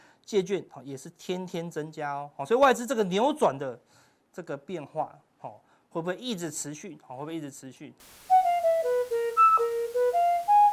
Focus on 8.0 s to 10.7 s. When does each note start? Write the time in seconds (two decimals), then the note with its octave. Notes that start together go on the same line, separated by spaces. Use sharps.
8.30 F#5
8.44 F5
8.63 E5
8.84 B4
9.11 A#4
9.37 E6
9.59 A#4
9.94 B4
10.13 F5
10.48 G#5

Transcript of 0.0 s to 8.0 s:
借券好也是天天增加哦，好，所以外资这个扭转的这个变化好，会不会一直持续？好，会不会一直持续？